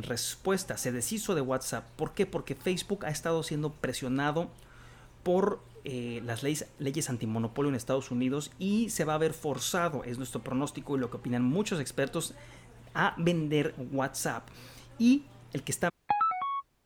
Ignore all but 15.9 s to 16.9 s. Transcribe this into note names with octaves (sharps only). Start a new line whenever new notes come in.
G#5
E6
F#5
C#6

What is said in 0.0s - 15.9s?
respuesta, se deshizo de WhatsApp. ¿Por qué? Porque Facebook ha estado siendo presionado por eh, las leyes, leyes antimonopolio en Estados Unidos y se va a ver forzado, es nuestro pronóstico y lo que opinan muchos expertos, a vender WhatsApp. Y el que está